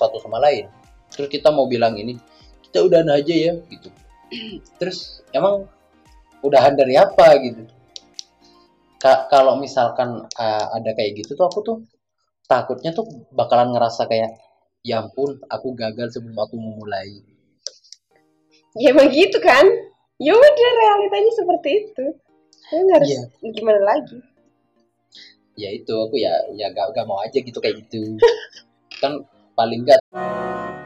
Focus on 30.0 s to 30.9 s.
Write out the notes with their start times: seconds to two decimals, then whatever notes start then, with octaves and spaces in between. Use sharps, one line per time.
30.14 D2 B2 F#3 F4 F#4 D#5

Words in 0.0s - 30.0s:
satu sama lain terus kita mau bilang ini kita udahan aja ya gitu. Terus emang udahan dari apa gitu? Ka- kalau misalkan uh, ada kayak gitu tuh aku tuh takutnya tuh bakalan ngerasa kayak ya ampun aku gagal sebelum aku memulai ya emang gitu kan. Ya udah realitanya seperti itu. Ya nggak harus Iya. gimana lagi. ya itu aku ya ya gak, gak mau aja gitu kayak gitu kan paling gak